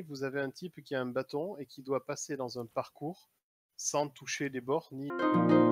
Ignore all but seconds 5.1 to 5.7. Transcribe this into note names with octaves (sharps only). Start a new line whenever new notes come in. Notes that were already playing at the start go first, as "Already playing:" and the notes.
Already playing: C4 F4
D#4 C5
A#2 F3
D#4 C5